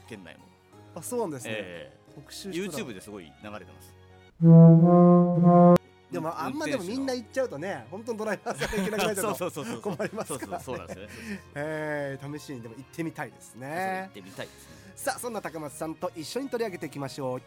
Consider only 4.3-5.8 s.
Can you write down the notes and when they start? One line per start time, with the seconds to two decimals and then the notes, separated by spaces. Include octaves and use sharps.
4.41 E3
4.77 F3
5.34 E3
5.40 F3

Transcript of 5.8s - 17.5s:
でもあんまでもみんな行っちゃうとね本当にドライバーさんが行けなくなっちゃうと 困りますから、ね、そうなんですねえー、試しにでも行ってみたいですね。行ってみたいですねさあそんな高松さんと一緒に取り上げていきましょう。